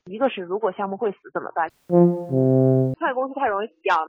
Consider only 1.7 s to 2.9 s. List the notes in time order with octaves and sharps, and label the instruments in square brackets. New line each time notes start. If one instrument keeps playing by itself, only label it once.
[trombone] F3
C3